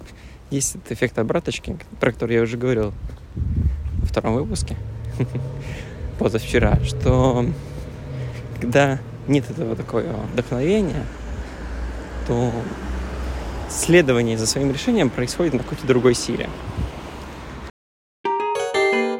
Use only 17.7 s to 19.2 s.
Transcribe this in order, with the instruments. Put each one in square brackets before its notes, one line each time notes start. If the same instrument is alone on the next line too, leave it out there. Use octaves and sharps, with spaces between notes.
[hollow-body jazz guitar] G4 [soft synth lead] A#5
[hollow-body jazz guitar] G#4
[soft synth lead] A#4 [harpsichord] C#5 F#5
[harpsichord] D#4 G4 [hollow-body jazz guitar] A4 [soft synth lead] C7
[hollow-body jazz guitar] A#3 A4 B4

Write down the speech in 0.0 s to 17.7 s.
Есть этот эффект обраточки, про который я уже говорил во втором выпуске позавчера, что когда нет этого такого вдохновения, то следование за своим решением происходит на какой-то другой силе.